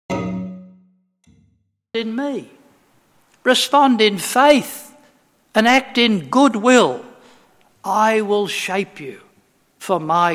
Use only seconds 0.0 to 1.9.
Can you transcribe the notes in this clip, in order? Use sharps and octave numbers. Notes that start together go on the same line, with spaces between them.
F#2 D#4 D#6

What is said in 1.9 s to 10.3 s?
in me. Respond in faith and act in goodwill. I will shape you for my